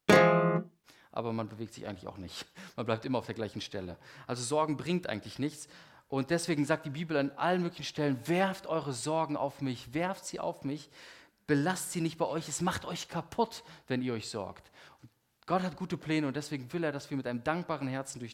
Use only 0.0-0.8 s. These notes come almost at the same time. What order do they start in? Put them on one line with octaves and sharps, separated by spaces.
G#3 F3 E3